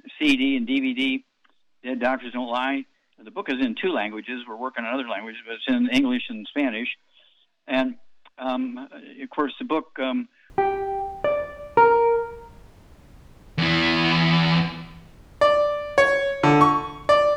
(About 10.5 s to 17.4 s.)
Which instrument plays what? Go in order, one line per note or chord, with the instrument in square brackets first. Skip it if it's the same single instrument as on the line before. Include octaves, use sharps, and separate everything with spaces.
[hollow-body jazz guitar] G4
D5
A#4
[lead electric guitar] E2 E3
[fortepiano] D5
C#5
D3
C#6
D5